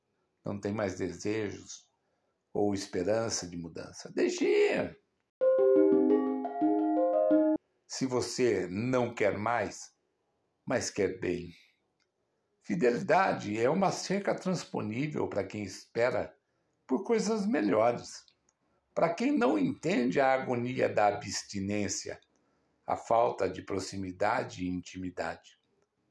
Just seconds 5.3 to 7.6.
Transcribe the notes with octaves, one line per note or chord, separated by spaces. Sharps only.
C5
G4
D#4
C4
G#4
G#4
F5
D#4
F5
C5
D#5
D#4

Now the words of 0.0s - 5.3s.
não tem mais desejos ou esperança de mudança. Deixe ir